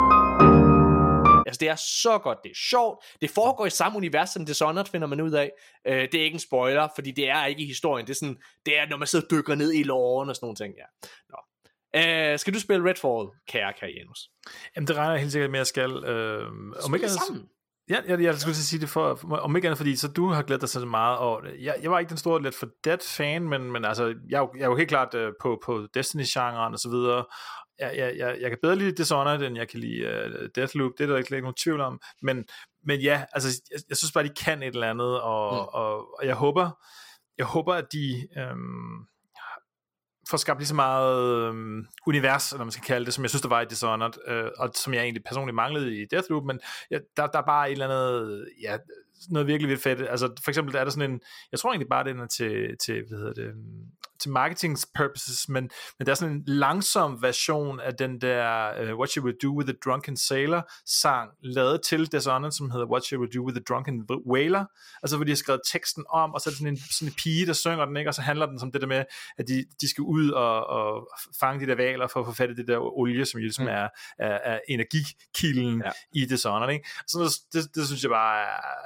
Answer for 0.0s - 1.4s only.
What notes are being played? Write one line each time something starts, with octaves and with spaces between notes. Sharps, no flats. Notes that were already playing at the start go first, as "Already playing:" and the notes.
Already playing: C2 C4 C6
D#6
D#2 D3 G3 A#3 D#6
D6